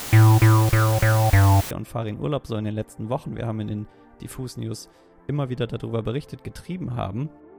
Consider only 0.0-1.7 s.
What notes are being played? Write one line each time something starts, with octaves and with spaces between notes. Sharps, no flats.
A2
A2
A2
A2
G2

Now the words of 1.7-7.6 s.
und Farin Urlaub so in den letzten Wochen, wir haben in den Diffus News immer wieder darüber berichtet, getrieben haben,